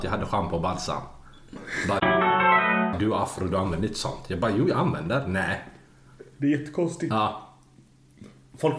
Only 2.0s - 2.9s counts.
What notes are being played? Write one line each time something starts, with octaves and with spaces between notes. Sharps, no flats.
F#3 E4 G4
F#4 A4
F#3
A4 C5
E5
A3 B4 D#5